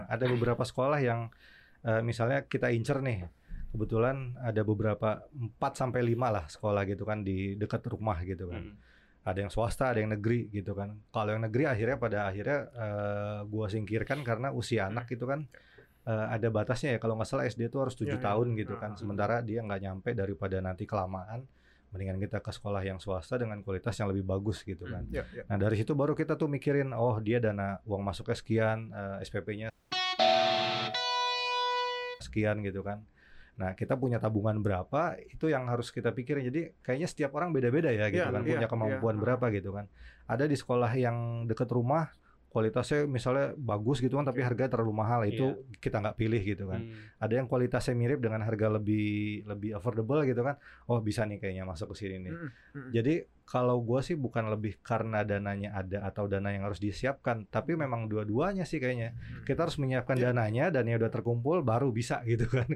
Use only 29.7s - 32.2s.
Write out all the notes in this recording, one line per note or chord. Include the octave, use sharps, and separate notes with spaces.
F#4
A#2 A3 D#5 E5 F#5
B4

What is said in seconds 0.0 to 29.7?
ya. Ada beberapa sekolah yang eh, misalnya kita incer nih, kebetulan ada beberapa 4 sampai lima lah sekolah gitu kan di dekat rumah gitu kan Hmm. ada yang swasta, ada yang negeri gitu kan. Kalau yang negeri akhirnya pada akhirnya eh, gua singkirkan karena usia anak itu kan eh, ada batasnya ya. Kalau nggak salah SD itu harus tujuh Ya, ya. tahun gitu kan. Ah. Sementara dia nggak nyampe daripada nanti kelamaan. Mendingan kita ke sekolah yang swasta dengan kualitas yang lebih bagus gitu kan. Ya, ya. Nah dari situ baru kita tuh mikirin, oh dia dana uang masuknya sekian, eh, SPP-nya